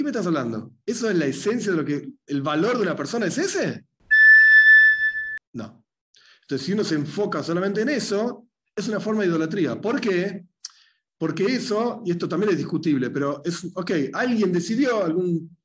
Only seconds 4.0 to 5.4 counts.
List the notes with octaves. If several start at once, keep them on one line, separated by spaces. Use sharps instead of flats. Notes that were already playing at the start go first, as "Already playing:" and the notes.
A6